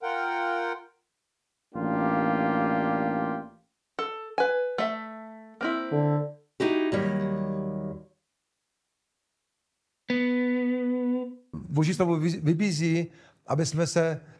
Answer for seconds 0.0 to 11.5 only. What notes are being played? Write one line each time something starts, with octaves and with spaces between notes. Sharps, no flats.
F4 A#4 F#5 G5
A1 A#3 D4 F4 G4
A4
B4 G#5
A3 E5
A#3 C4 E4
D3
D#4 E4 F#4 G4
D#2 F#3 G3
B3